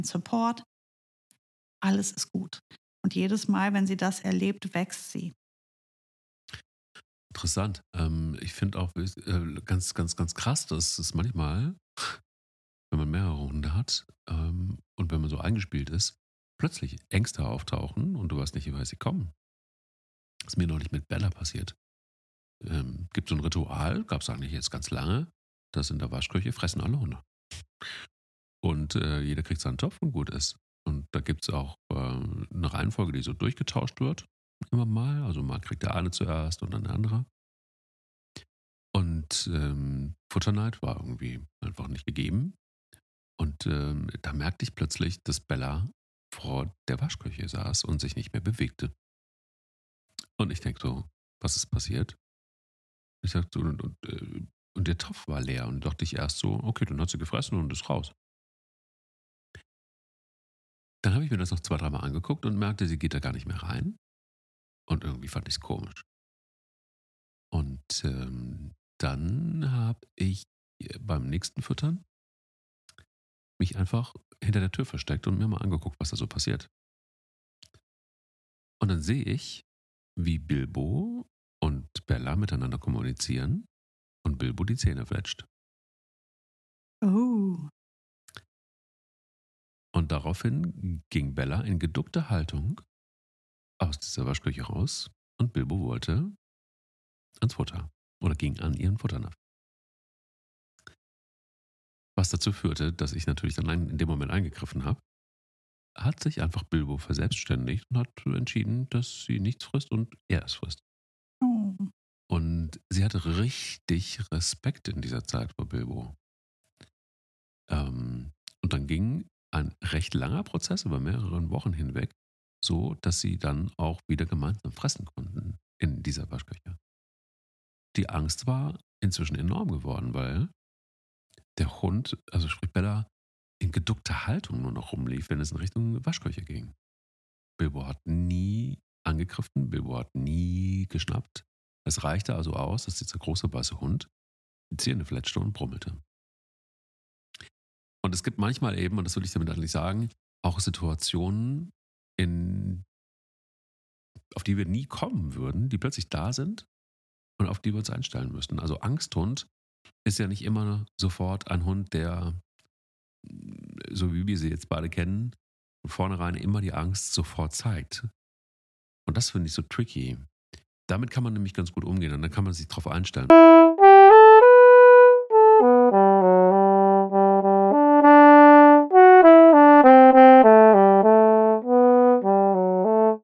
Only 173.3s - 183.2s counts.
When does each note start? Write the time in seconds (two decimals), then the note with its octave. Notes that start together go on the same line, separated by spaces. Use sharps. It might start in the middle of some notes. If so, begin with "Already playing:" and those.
Already playing: E4
173.81 G4
174.10 A4
174.41 B4
175.32 A4
175.61 B3
175.92 G3
176.21 F#3
176.51 G3
177.12 G3
177.43 G3
177.72 D4
178.02 D4
178.93 F#4
179.23 E4
179.53 D4
179.84 C4
180.13 C4
180.44 A3
180.74 G3
181.04 A3
181.64 B3
182.24 G3
182.54 F#3
182.85 A3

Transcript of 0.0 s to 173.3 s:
Support alles ist gut. Und jedes Mal, wenn sie das erlebt, wächst sie. Interessant. Ähm, ich finde auch äh, ganz, ganz, ganz krass, dass es manchmal, wenn man mehrere Hunde hat ähm, und wenn man so eingespielt ist, plötzlich Ängste auftauchen und du weißt nicht, wie sie kommen. Das ist mir neulich mit Bella passiert. Ähm, gibt so ein Ritual, gab es eigentlich jetzt ganz lange, das in der Waschküche fressen alle Hunde. Und äh, jeder kriegt seinen Topf und gut ist. Und da gibt es auch äh, eine Reihenfolge, die so durchgetauscht wird. Immer mal. Also mal kriegt der eine zuerst und dann der andere. Und ähm, Futterneid war irgendwie einfach nicht gegeben. Und ähm, da merkte ich plötzlich, dass Bella vor der Waschküche saß und sich nicht mehr bewegte. Und ich denke so, was ist passiert? Ich sagte, und, und, äh, und der Topf war leer und dachte ich erst so, okay, dann hat sie gefressen und ist raus. Dann habe ich mir das noch zwei, dreimal angeguckt und merkte, sie geht da gar nicht mehr rein. Und irgendwie fand ich es komisch. Und ähm, dann habe ich beim nächsten Füttern mich einfach hinter der Tür versteckt und mir mal angeguckt, was da so passiert. Und dann sehe ich, wie Bilbo und Bella miteinander kommunizieren und Bilbo die Zähne fletscht. Oh. Und daraufhin ging Bella in geduckter Haltung aus dieser Waschküche raus und Bilbo wollte ans Futter oder ging an ihren Futternapf. Was dazu führte, dass ich natürlich dann in dem Moment eingegriffen habe, hat sich einfach Bilbo verselbstständigt und hat entschieden, dass sie nichts frisst und er es frisst. Oh. Und sie hatte richtig Respekt in dieser Zeit vor Bilbo. Ähm, und dann ging ein recht langer Prozess über mehrere Wochen hinweg, so dass sie dann auch wieder gemeinsam fressen konnten in dieser Waschküche. Die Angst war inzwischen enorm geworden, weil der Hund, also sprich Bella, in geduckter Haltung nur noch rumlief, wenn es in Richtung Waschküche ging. Bilbo hat nie angegriffen, Bilbo hat nie geschnappt. Es reichte also aus, dass dieser große weiße Hund die Zähne fletschte und brummelte. Und es gibt manchmal eben, und das will ich damit eigentlich sagen, auch Situationen, in, auf die wir nie kommen würden, die plötzlich da sind und auf die wir uns einstellen müssen. Also Angsthund ist ja nicht immer sofort ein Hund, der, so wie wir sie jetzt beide kennen, von vornherein immer die Angst sofort zeigt. Und das finde ich so tricky. Damit kann man nämlich ganz gut umgehen und dann kann man sich darauf einstellen.